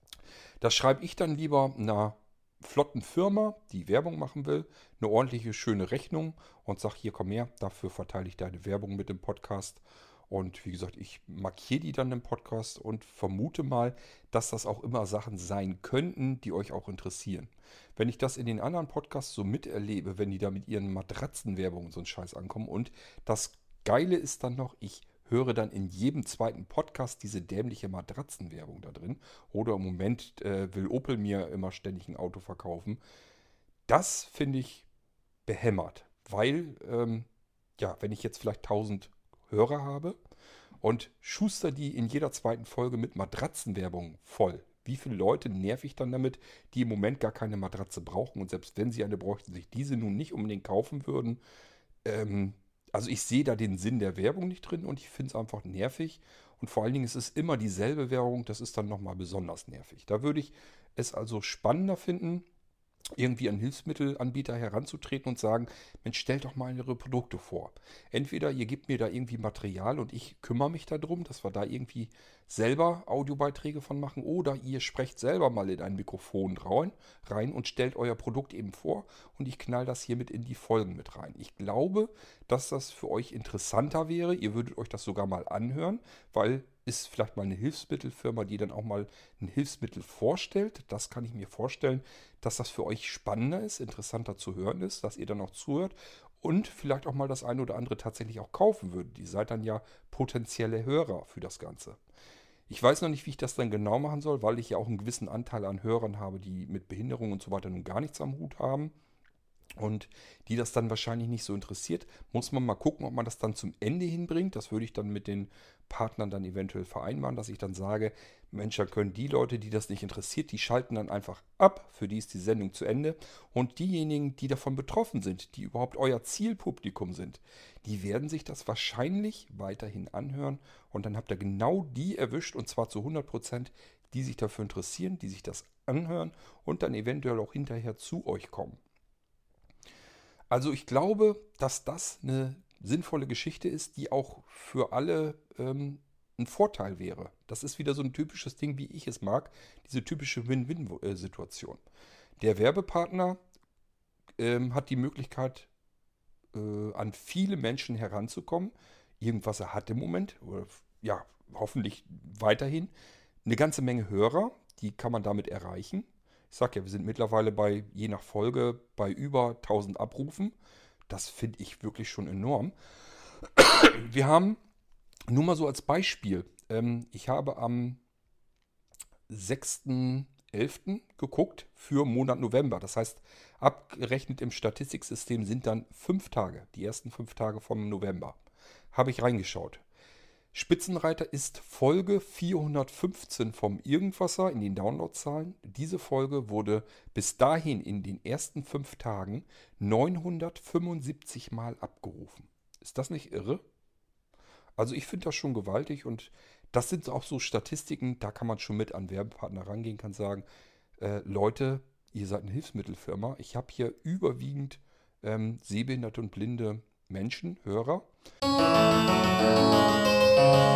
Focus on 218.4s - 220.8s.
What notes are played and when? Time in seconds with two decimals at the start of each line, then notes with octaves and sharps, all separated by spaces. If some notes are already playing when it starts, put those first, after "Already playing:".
218.42 C#4
218.59 E3
218.74 A3
218.91 A3
219.08 F#3
219.24 F#3
219.39 A2
219.56 C#4
219.72 G#3
219.88 G#3
220.05 C5
220.21 C5
220.37 C#3
220.53 G#3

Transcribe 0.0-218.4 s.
Das schreibe ich dann lieber einer flotten Firma, die Werbung machen will, eine ordentliche, schöne Rechnung und sage, hier komm her, dafür verteile ich deine Werbung mit dem Podcast und wie gesagt, ich markiere die dann im Podcast und vermute mal, dass das auch immer Sachen sein könnten, die euch auch interessieren. Wenn ich das in den anderen Podcasts so miterlebe, wenn die da mit ihren Matratzenwerbungen so einen Scheiß ankommen und das Geile ist dann noch, ich höre dann in jedem zweiten Podcast diese dämliche Matratzenwerbung da drin. Oder im Moment äh, will Opel mir immer ständig ein Auto verkaufen. Das finde ich behämmert, weil, ähm, ja, wenn ich jetzt vielleicht 1000 Hörer habe und schuster die in jeder zweiten Folge mit Matratzenwerbung voll. Wie viele Leute nerv ich dann damit, die im Moment gar keine Matratze brauchen und selbst wenn sie eine bräuchten, sich diese nun nicht unbedingt kaufen würden. Ähm, also ich sehe da den Sinn der Werbung nicht drin und ich finde es einfach nervig. Und vor allen Dingen ist es immer dieselbe Werbung, das ist dann nochmal besonders nervig. Da würde ich es also spannender finden, irgendwie an Hilfsmittelanbieter heranzutreten und sagen, Mensch, stellt doch mal eure Produkte vor. Entweder ihr gebt mir da irgendwie Material und ich kümmere mich darum, dass wir da irgendwie selber Audiobeiträge von machen, oder ihr sprecht selber mal in ein Mikrofon rein und stellt euer Produkt eben vor und ich knall das hiermit in die Folgen mit rein. Ich glaube, dass das für euch interessanter wäre. Ihr würdet euch das sogar mal anhören, weil ist vielleicht mal eine Hilfsmittelfirma, die dann auch mal ein Hilfsmittel vorstellt. Das kann ich mir vorstellen, dass das für euch spannender ist, interessanter zu hören ist, dass ihr dann auch zuhört und vielleicht auch mal das eine oder andere tatsächlich auch kaufen würdet. Ihr seid dann ja potenzielle Hörer für das Ganze. Ich weiß noch nicht, wie ich das dann genau machen soll, weil ich ja auch einen gewissen Anteil an Hörern habe, die mit Behinderung und so weiter nun gar nichts am Hut haben und die das dann wahrscheinlich nicht so interessiert, muss man mal gucken, ob man das dann zum Ende hinbringt. Das würde ich dann mit den Partnern dann eventuell vereinbaren, dass ich dann sage, Mensch, da können die Leute, die das nicht interessiert, die schalten dann einfach ab, für die ist die Sendung zu Ende. Und diejenigen, die davon betroffen sind, die überhaupt euer Zielpublikum sind, die werden sich das wahrscheinlich weiterhin anhören und dann habt ihr genau die erwischt und zwar zu 100 Prozent, die sich dafür interessieren, die sich das anhören und dann eventuell auch hinterher zu euch kommen. Also ich glaube, dass das eine sinnvolle Geschichte ist, die auch für alle ähm, ein Vorteil wäre. Das ist wieder so ein typisches Ding, wie ich es mag, diese typische Win-Win-Situation. Der Werbepartner ähm, hat die Möglichkeit, äh, an viele Menschen heranzukommen. Irgendwas er hat im Moment, oder ja, hoffentlich weiterhin. Eine ganze Menge Hörer, die kann man damit erreichen. Ich sage ja, wir sind mittlerweile bei, je nach Folge, bei über 1000 Abrufen. Das finde ich wirklich schon enorm. Wir haben, nur mal so als Beispiel, ähm, ich habe am 6.11. geguckt für Monat November. Das heißt, abgerechnet im Statistiksystem sind dann fünf Tage, die ersten fünf Tage vom November. Habe ich reingeschaut. Spitzenreiter ist Folge 415 vom Irgendwasser in den Downloadzahlen. Diese Folge wurde bis dahin in den ersten fünf Tagen 975 Mal abgerufen. Ist das nicht irre? Also ich finde das schon gewaltig und das sind auch so Statistiken, da kann man schon mit an Werbepartner rangehen, kann sagen, äh, Leute, ihr seid eine Hilfsmittelfirma. Ich habe hier überwiegend ähm, sehbehinderte und blinde Menschen, Hörer.